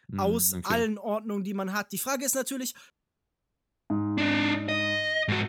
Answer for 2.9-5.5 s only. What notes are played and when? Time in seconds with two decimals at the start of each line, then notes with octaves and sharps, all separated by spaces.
3.90 G#2
4.18 D4 D#4
4.69 D#5
5.28 G#2 F#4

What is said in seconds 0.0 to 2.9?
aus okay. allen Ordnungen, die man hat. Die Frage ist natürlich,